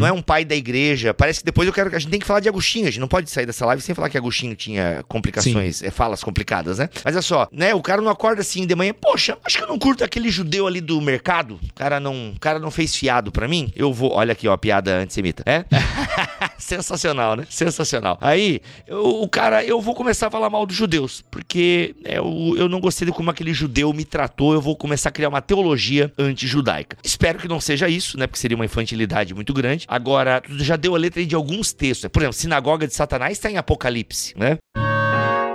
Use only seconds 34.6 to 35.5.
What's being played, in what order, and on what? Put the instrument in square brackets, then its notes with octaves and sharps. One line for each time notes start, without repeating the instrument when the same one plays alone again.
[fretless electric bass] A2 D3 [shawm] D#4 [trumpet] C#5
[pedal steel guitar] A#3 F#4 G#4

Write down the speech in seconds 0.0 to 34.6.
não é um pai da igreja. Parece que depois eu quero, a gente tem que falar de Agostinho Agostinho, a gente não pode sair dessa live sem falar que Agostinho tinha complicações, é, falas complicadas, né? Mas é só, né? O cara não acorda assim de manhã, poxa, acho que eu não curto aquele judeu ali do mercado. O cara não, o cara não fez fiado para mim. Eu vou, olha aqui, ó, a piada antissemita. É? Sensacional, né? Sensacional. Aí, eu- o cara, eu vou começar a falar mal dos judeus, porque eu, eu não gostei de como aquele judeu me tratou, eu vou começar a criar uma teologia anti-judaica. Espero que não seja isso, né? Porque seria uma infantilidade muito grande. Agora, tu já deu a letra aí de alguns textos. Por exemplo, Sinagoga de Satanás está em Apocalipse, né?